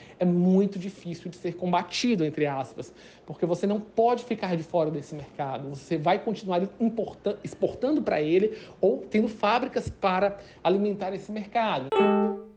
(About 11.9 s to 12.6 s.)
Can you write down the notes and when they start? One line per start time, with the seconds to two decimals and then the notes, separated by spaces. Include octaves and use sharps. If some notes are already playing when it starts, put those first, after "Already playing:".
11.92 A4
11.96 G4
12.00 G#3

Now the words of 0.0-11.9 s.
é muito difícil de ser combatido, entre aspas, porque você não pode ficar de fora desse mercado. Você vai continuar exportando para ele ou tendo fábricas para alimentar esse mercado.